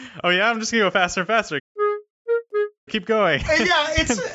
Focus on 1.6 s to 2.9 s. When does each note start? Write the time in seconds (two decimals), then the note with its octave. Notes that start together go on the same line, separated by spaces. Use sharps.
1.78 G#4
2.28 A#4
2.54 G#4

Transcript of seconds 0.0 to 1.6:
"Oh yeah, I'm just gonna go faster and faster.